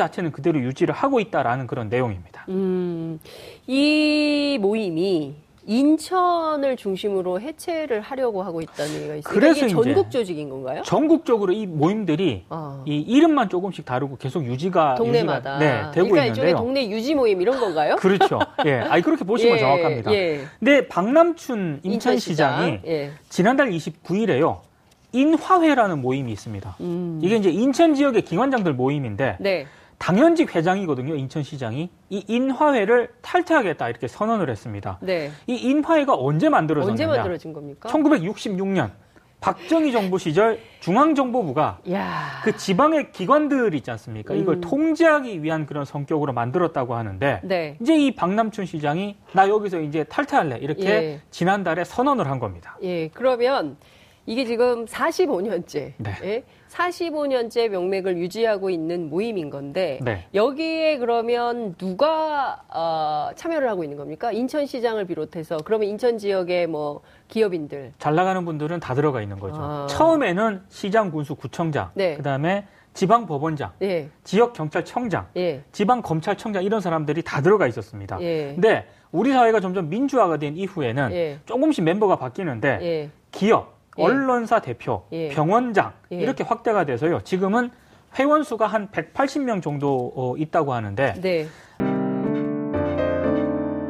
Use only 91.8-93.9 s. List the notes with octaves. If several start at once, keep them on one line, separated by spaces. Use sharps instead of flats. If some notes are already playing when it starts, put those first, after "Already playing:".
Already playing: C3 D#3 G3
D3 A3 D4
F2 D3 F3 C4 D5
C5 D#5
D3 A3 C4 D#4 D5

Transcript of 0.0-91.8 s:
자체는 그대로 유지를 하고 있다라는 그런 내용입니다. 음, 이 모임이 인천을 중심으로 해체를 하려고 하고 있다는 얘기가 있어요. 그래서 이게 전국 조직인 건가요? 전국적으로 이 모임들이 어. 이 이름만 조금씩 다르고 계속 유지가 동네마다 유지가, 네, 되고 그러니까 있는데요. 동네 유지 모임 이런 건가요? 그렇죠. 예, 아니 그렇게 보시면 예, 정확합니다. 예. 근데 박남춘 인천시장이 인천 예. 지난달 29일에요. 인화회라는 모임이 있습니다. 음. 이게 이제 인천 지역의 기관장들 모임인데 네. 당연직 회장이거든요. 인천시장이 이 인화회를 탈퇴하겠다 이렇게 선언을 했습니다. 네. 이 인화회가 언제 만들어졌느냐? 언제 만들어진 겁니까? 1966년 박정희 정부 시절 중앙정보부가 야. 그 지방의 기관들 있지 않습니까? 음. 이걸 통제하기 위한 그런 성격으로 만들었다고 하는데 네. 이제 이 박남춘 시장이 나 여기서 이제 탈퇴할래 이렇게 예. 지난달에 선언을 한 겁니다. 예, 그러면 이게 지금 45년째, 네. 예? 45년째 명맥을 유지하고 있는 모임인 건데 네. 여기에 그러면 누가 어, 참여를 하고 있는 겁니까? 인천시장을 비롯해서 그러면 인천 지역의 뭐 기업인들 잘 나가는 분들은 다 들어가 있는 거죠. 아. 처음에는 시장 군수 구청장, 네. 그다음에 지방 법원장, 예. 지역 경찰청장, 예. 지방 검찰청장 이런 사람들이 다 들어가 있었습니다. 예. 근데 우리 사회가 점점 민주화가 된 이후에는 예. 조금씩 멤버가 바뀌는데 예. 기업 예. 언론사 대표, 예. 병원장 예. 이렇게 확대가 돼서요. 지금은 회원 수가 한 180명 정도 어, 있다고 하는데 네.